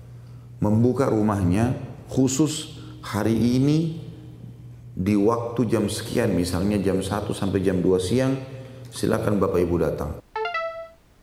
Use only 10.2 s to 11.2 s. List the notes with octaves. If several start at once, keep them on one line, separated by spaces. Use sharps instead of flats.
A4
F5
E5